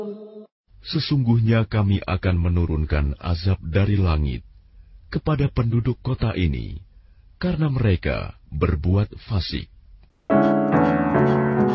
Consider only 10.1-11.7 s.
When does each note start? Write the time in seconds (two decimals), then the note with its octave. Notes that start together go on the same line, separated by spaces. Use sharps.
10.30 D3 G#3 C#4 E4
10.72 E2 D3 A3 C#4
11.14 C#2 C#3 F#3 A3
11.57 B2 G#3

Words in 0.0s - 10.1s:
Sesungguhnya kami akan menurunkan azab dari langit kepada penduduk kota ini karena mereka berbuat fasik.